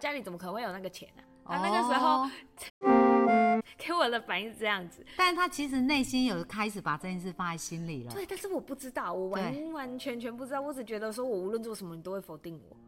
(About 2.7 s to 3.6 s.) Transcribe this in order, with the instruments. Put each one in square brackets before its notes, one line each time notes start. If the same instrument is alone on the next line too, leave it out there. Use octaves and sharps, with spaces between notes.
[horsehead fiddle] A#3 C4 [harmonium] G4
[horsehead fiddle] A3 [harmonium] F5